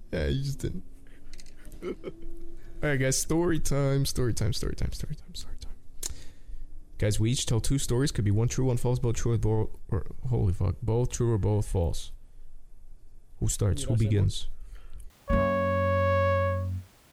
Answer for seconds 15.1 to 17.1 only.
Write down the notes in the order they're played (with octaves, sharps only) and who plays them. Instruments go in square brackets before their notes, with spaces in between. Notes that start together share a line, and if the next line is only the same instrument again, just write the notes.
[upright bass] F#2 A#3 [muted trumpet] C#5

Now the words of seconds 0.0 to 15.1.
Yeah, you just didn't. All right, guys. Story time. Story time. Story time. Story time. Story time. Guys, we each tell two stories. Could be one true, one false. Both true or, bo- or holy fuck, both true or both false. Who starts? Who gotta one.